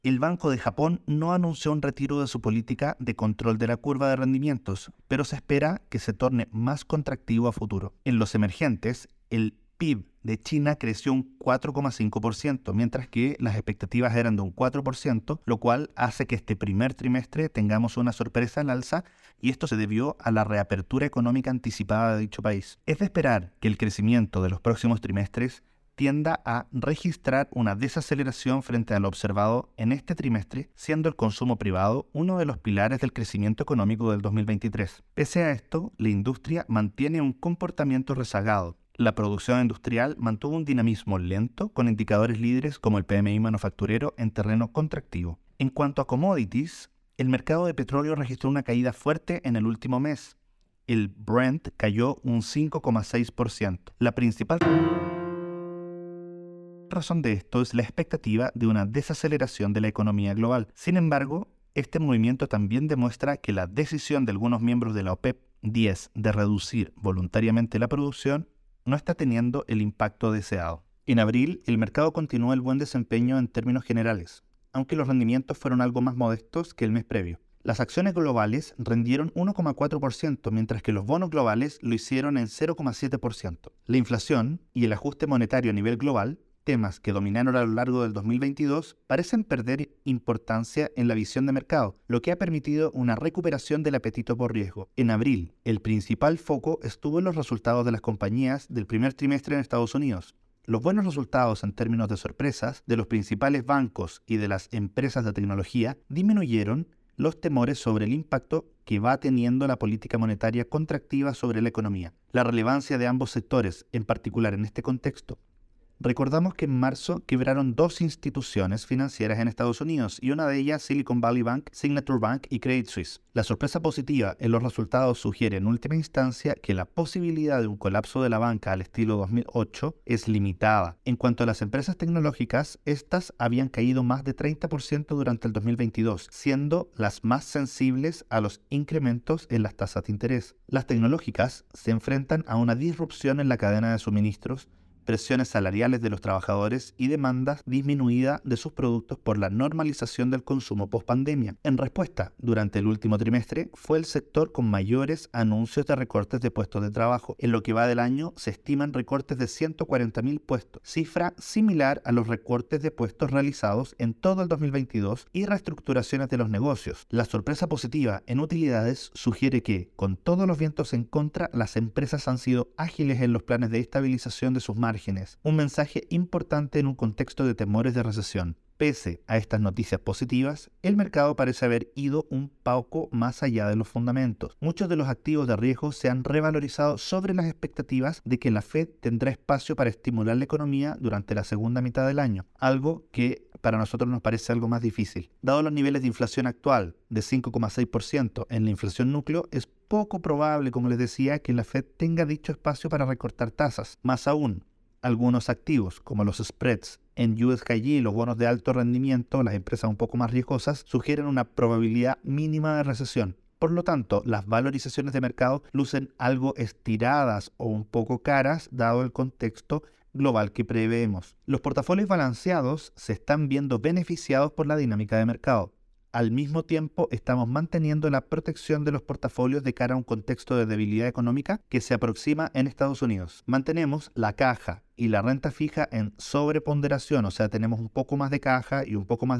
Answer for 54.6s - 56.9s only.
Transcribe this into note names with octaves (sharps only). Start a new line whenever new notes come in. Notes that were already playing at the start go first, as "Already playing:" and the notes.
F#2 D#3 F3 E4 F4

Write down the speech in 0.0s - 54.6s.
El Banco de Japón no anunció un retiro de su política de control de la curva de rendimientos, pero se espera que se torne más contractivo a futuro. En los emergentes, el PIB de China creció un 4,5%, mientras que las expectativas eran de un 4%, lo cual hace que este primer trimestre tengamos una sorpresa al alza y esto se debió a la reapertura económica anticipada de dicho país. Es de esperar que el crecimiento de los próximos trimestres tienda a registrar una desaceleración frente a lo observado en este trimestre, siendo el consumo privado uno de los pilares del crecimiento económico del 2023. Pese a esto, la industria mantiene un comportamiento rezagado, la producción industrial mantuvo un dinamismo lento con indicadores líderes como el PMI manufacturero en terreno contractivo. En cuanto a commodities, el mercado de petróleo registró una caída fuerte en el último mes. El Brent cayó un 5,6%. La principal